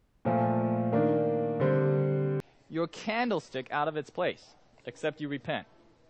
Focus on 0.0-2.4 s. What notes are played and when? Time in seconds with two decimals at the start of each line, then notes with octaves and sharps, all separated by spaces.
0.25 A#2 F3 A3
0.92 D#3 A#3 D4
1.60 D3 G3 C4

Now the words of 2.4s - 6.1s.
your candlestick out of its place, except you repent.